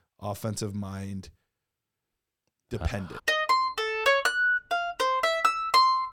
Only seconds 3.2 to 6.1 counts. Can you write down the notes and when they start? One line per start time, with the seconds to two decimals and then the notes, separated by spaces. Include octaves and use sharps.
3.28 D#5
3.49 C6
3.78 A4
4.06 C#5
4.25 F#6
4.71 F5
5.00 C5
5.23 E5
5.45 E6
5.74 C6